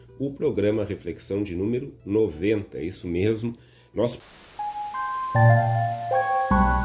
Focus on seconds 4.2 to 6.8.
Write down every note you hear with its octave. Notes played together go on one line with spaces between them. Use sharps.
G#5
C6 G6
A#2 D5 G5 A5 A6
F5
C5 G5 C#6 G#6
B1 G3 A5 B5 C#6 F#6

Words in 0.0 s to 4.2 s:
o programa Reflexão de número 90. É isso mesmo. Nosso